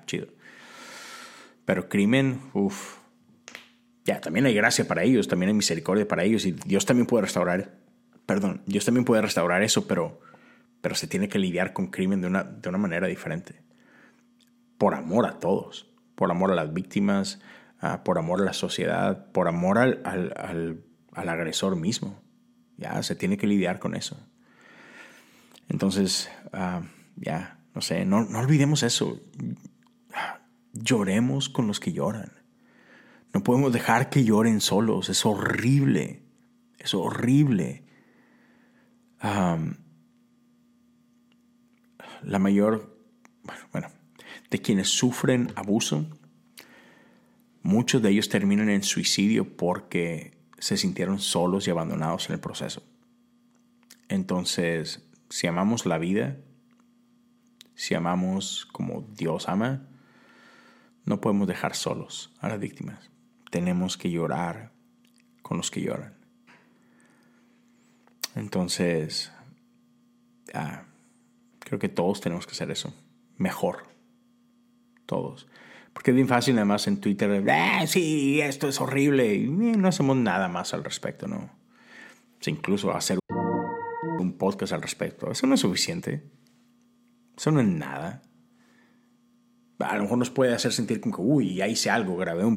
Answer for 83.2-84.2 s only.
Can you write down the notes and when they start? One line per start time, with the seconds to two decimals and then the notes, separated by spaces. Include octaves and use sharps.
83.29 G#2 F3 A#3 D4 A#4
84.02 E3